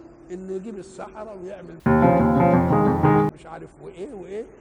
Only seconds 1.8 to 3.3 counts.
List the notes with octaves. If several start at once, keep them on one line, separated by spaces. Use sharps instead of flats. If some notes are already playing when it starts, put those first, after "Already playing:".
D#2
C#3 F3
D#2
C#3 F3
F2
D#3 G#3
F2
D#3 G#3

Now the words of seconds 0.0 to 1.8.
إنه يجيب السحرة ويعمل